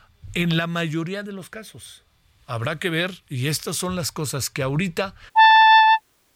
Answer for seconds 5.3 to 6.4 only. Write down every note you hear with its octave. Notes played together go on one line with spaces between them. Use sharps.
A5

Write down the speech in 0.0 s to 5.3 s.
en la mayoría de los casos. Habrá que ver, y estas son las cosas que ahorita